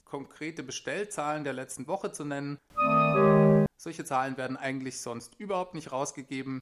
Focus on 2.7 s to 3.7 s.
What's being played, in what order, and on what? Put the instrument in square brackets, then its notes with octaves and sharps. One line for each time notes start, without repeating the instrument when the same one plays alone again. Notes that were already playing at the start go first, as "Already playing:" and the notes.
[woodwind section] D#3 A3 C4 D5 D#6
D#3 G#3 G4 C#5